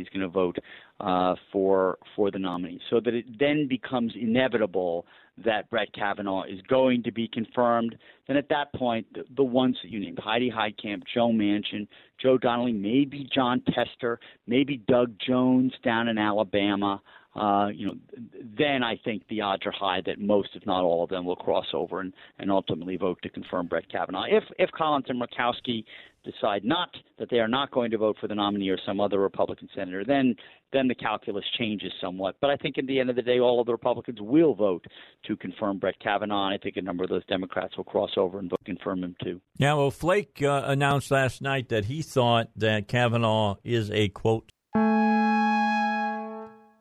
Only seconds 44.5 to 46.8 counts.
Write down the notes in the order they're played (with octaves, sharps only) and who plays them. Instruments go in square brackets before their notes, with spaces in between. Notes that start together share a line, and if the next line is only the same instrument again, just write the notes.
[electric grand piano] A3 [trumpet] G#5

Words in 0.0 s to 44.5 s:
he's going to vote uh, for for the nominee, so that it then becomes inevitable that Brett Kavanaugh is going to be confirmed. Then at that point, the, the ones that you named, Heidi Heitkamp, Joe Manchin, Joe Donnelly, maybe Jon Tester, maybe Doug Jones down in Alabama. Uh, you know, then I think the odds are high that most, if not all of them, will cross over and, and ultimately vote to confirm Brett Kavanaugh. If if Collins and Murkowski decide not that they are not going to vote for the nominee or some other Republican senator, then then the calculus changes somewhat. But I think at the end of the day, all of the Republicans will vote to confirm Brett Kavanaugh. I think a number of those Democrats will cross over and vote confirm him too. Yeah, well, Flake uh, announced last night that he thought that Kavanaugh is a quote